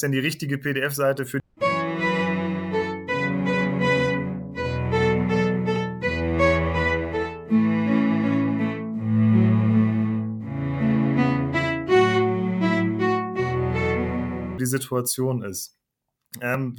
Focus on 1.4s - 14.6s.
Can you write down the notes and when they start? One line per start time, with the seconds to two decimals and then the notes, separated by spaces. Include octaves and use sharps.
1.62 F#2 E3 C#5
2.00 B4
2.73 A4
3.09 E2 C#3 F#3 B4
3.46 B4
3.83 B4
4.56 E2 B2 F#3 B4
4.93 A4
5.29 A4
5.66 A4
6.03 E2 E3 B4
6.39 C#5
6.76 B4
7.13 A4
7.49 A2 E3 A3
7.86 C#4
8.23 C#4
8.60 A3
8.96 A2 E3
9.33 F#3
9.70 A3
10.43 E2 C#3 E3
10.80 A3
11.17 B3
11.53 E4
11.90 A2 F#3 F#4
12.63 E4
13.00 F#4
13.36 E2 B2 F#3 F#4
13.74 A4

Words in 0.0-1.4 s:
denn die richtige PDF-Seite für